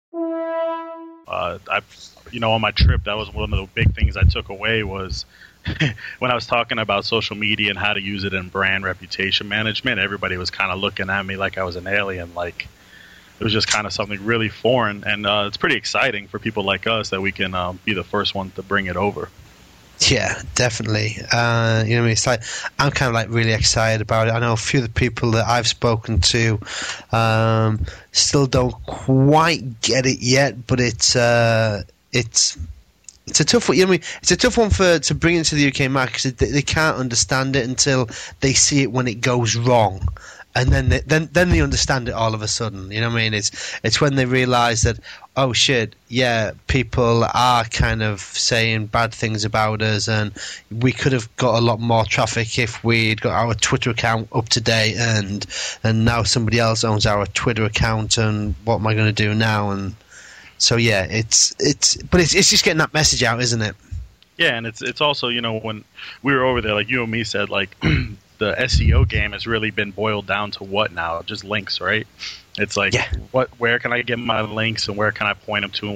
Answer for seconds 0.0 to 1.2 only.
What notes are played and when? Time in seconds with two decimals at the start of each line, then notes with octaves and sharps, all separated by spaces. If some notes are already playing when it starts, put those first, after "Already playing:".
0.15 E4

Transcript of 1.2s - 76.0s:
Uh, I, you know, on my trip, that was one of the big things I took away was when I was talking about social media and how to use it in brand reputation management. Everybody was kind of looking at me like I was an alien, like it was just kind of something really foreign, and uh, it's pretty exciting for people like us that we can uh, be the first one to bring it over. Yeah, definitely. Uh, you know, I mean, it's like I'm kind of like really excited about it. I know a few of the people that I've spoken to um, still don't quite get it yet, but it's uh, it's it's a tough one. You know, I mean, it's a tough one for to bring into the UK market because they, they can't understand it until they see it when it goes wrong. And then they, then then they understand it all of a sudden. You know what I mean? It's it's when they realise that oh shit, yeah, people are kind of saying bad things about us, and we could have got a lot more traffic if we'd got our Twitter account up to date, and and now somebody else owns our Twitter account, and what am I going to do now? And so yeah, it's it's but it's it's just getting that message out, isn't it? Yeah, and it's it's also you know when we were over there, like you and me said, like the SEO game has really been boiled down to what now? Just links, right? It's like Yeah. what where can I get my links and where can I point them to and